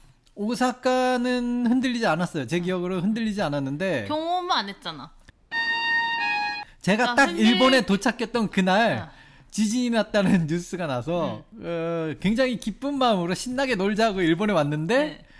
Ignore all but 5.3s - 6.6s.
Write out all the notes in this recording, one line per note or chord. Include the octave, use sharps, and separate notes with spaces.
A#5
G#5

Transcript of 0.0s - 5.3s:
오사카는 흔들리지 않았어요. 제 기억으로 흔들리지 않았는데 경험 안 했잖아.